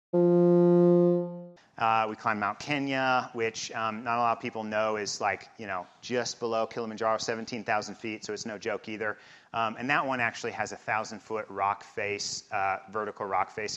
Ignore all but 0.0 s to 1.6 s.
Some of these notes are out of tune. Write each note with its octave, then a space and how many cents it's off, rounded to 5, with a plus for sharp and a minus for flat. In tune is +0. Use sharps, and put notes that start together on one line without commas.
F3 +0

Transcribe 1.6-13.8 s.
uh, we climbed Mount Kenya, which um, not a lot of people know is like, you know, just below Kilimanjaro, 17,000 feet, so it's no joke either. Um, and that one actually has a thousand foot rock face, uh, vertical rock face